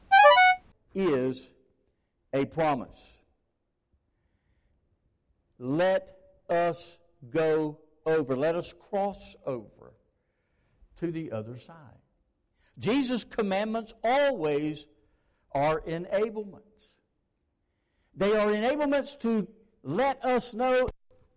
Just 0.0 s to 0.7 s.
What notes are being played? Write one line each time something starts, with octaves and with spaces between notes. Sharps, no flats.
G5
G#5
D5
B5
F#5